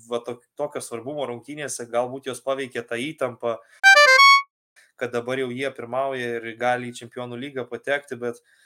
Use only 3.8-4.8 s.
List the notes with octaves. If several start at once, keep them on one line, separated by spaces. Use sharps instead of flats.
G5
D5
C5
C#6